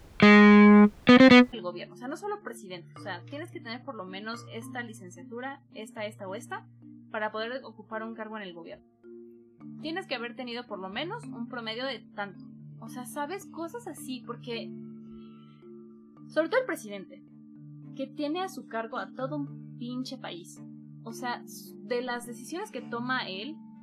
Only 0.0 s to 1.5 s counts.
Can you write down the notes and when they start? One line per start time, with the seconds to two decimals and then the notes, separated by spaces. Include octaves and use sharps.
0.22 G#3
1.09 B3
1.20 C4
1.31 B3